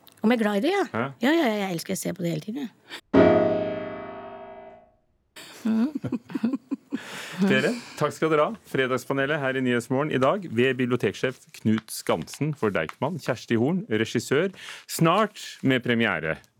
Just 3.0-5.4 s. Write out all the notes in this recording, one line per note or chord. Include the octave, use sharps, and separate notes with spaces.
A#1 G#2 C3 F3 G#3